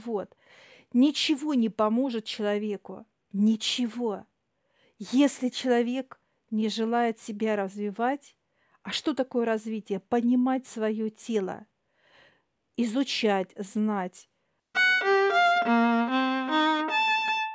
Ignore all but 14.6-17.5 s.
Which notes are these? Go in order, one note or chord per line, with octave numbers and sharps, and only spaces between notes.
F#5
G4
F5
A#3
C4
D#4
A5